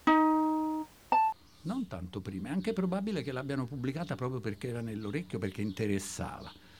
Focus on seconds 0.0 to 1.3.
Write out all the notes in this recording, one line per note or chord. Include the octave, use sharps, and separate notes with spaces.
D#4
A5